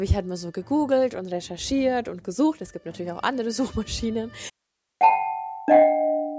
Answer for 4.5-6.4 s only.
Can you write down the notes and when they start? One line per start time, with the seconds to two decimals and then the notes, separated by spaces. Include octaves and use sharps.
5.01 F#5 G5 A5 B5
5.68 D4 D#5 F#5 G5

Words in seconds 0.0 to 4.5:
ich halt mal so gegoogelt und recherchiert und gesucht. Es gibt natürlich auch andere Suchmaschinen